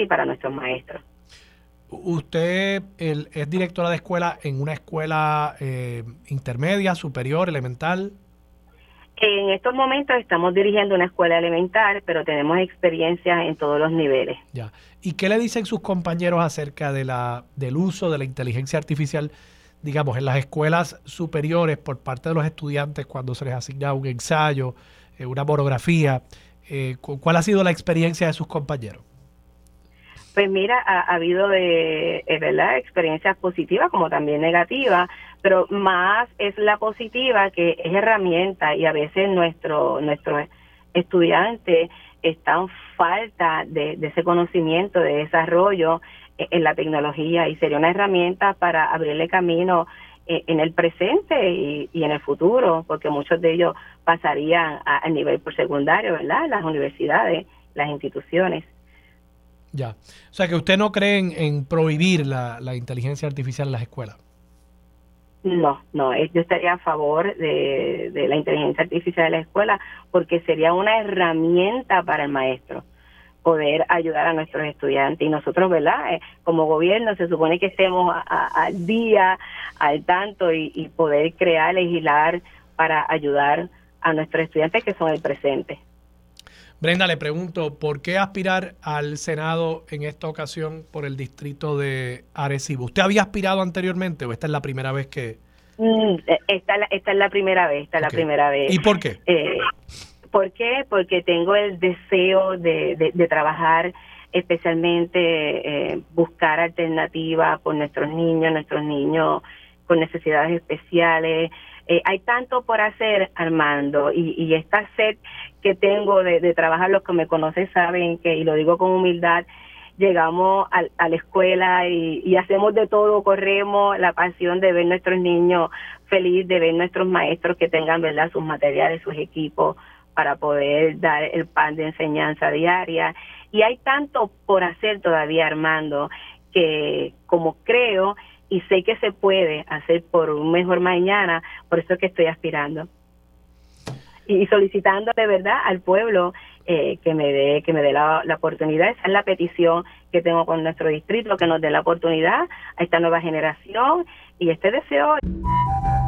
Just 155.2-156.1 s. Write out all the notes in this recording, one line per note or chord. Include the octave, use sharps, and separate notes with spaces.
F#3 E4
C3 B5
D#2 G5
F1 C2 G5